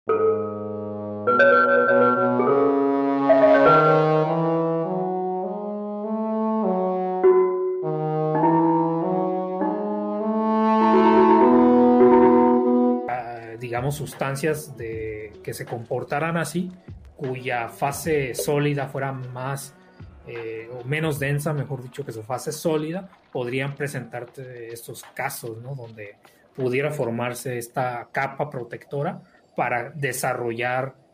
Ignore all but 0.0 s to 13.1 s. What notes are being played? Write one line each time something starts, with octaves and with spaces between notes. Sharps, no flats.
G#2 A4
B2 B4
C#5
B4
C#5
B4
B2 C#5
B4
B2
G#4
C#3 A4
E5
D#5
C#5
D#3 B4
E3
F#3
G#3
A3
F#3
F#4
D#3
D#4
E3 E4
F#3
G#3 D#4
A3
E4
F#4
E4
F#4
E4
B3 F#4
E4
F#4
E4
F#4
B3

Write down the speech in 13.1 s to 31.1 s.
digamos sustancias de que se comportaran así cuya fase sólida fuera más eh, o menos densa, mejor dicho, que su fase sólida, podrían presentarte estos casos, ¿no? Donde pudiera formarse esta capa protectora para desarrollar